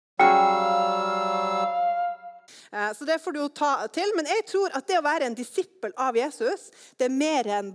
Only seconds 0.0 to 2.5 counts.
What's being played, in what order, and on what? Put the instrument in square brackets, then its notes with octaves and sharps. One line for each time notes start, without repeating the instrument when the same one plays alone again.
[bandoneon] F#3 G3 E6 [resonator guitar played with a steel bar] C#4 F#4 G#4 [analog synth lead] F5 [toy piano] G5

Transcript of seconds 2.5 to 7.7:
Eh, så det får du jo ta til. Men jeg tror at det å være en disippel av Jesus, det er mer enn